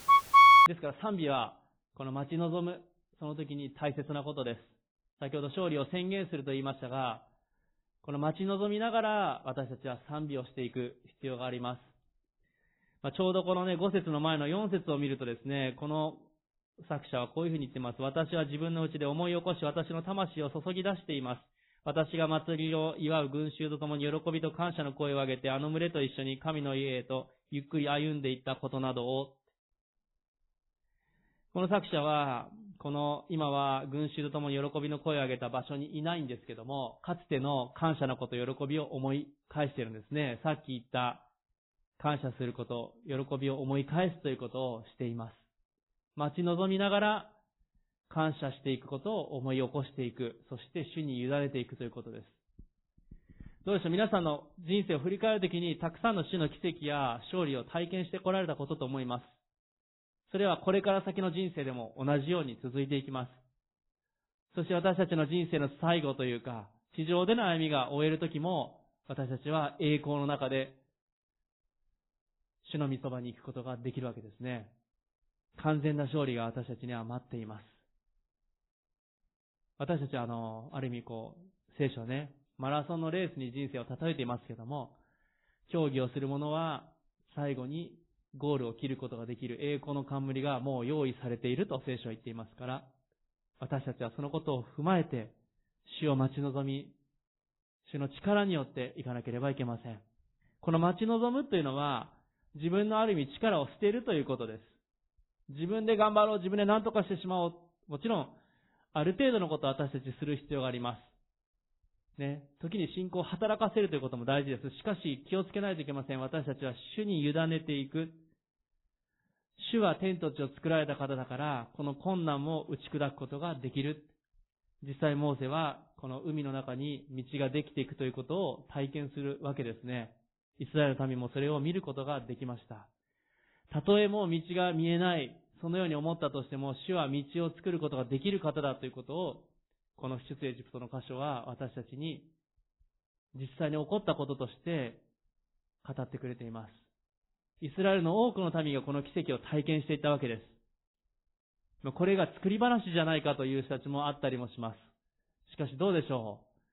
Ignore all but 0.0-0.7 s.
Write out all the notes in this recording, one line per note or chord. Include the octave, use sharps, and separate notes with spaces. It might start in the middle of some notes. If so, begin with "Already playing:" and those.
C#6
C#6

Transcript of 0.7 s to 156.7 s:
ですから賛美は、この待ち望む、その時に大切なことです。先ほど勝利を宣言すると言いましたが、この待ち望みながら私たちは賛美をしていく必要があります。まあ、ちょうどこのね、5節の前の4節を見るとですね、この 作者はこういうふうに言ってます。私は自分のうちで思い起こし私の魂を注ぎ出しています。私が祭りを祝う群衆と共に喜びと感謝の声を上げて、あの群れと一緒に神の家へとゆっくり歩んでいったことなどを、この作者は、この今は群衆と共に喜びの声を上げた場所にいないんですけども、かつての感謝のこと、喜びを思い返しているんですね。さっき言った感謝すること、喜びを思い返すということをしています。待ち望みながら感謝していくことを思い起こしていく、そして主に委ねていくということです。どうでしょう？皆さんの人生を振り返るときにたくさんの主の奇跡や勝利を体験してこられたことと思います。それはこれから先の人生でも同じように続いていきます。そして私たちの人生の最後というか、地上での歩みが終えるときも、私たちは栄光の中で、主の御そばに行くことができるわけですね。完全な勝利が私たちには待っています。私たちはあの、ある意味こう、聖書ね、マラソンのレースに人生を例えていますけども、競技をする者は最後にゴールを切ることができる栄光の冠がもう用意されていると聖書は言っていますから、私たちはそのことを踏まえて、主を待ち望み、主の力によっていかなければいけません。この待ち望むというのは、自分のある意味力を捨てるということです。自分で頑張ろう、自分で何とかしてしまおう。もちろん、ある程度のことを私たちする必要があります。ね。時に信仰を働かせるということも大事です。しかし、気をつけないといけません。私たちは主に委ねていく。主は天と地を作られた方だから、この困難も打ち砕くことができる。実際モーセは、この海の中に道ができていくということを体験するわけですね。イスラエルの民もそれを見ることができました。たとえもう道が見えない、そのように思ったとしても、主は道を作ることができる方だということを、この出エジプトの箇所は私たちに実際に起こったこととして語ってくれています。イスラエルの多くの民がこの奇跡を体験していったわけです。これが作り話じゃないかという人たちもあったりもします。しかしどうでしょ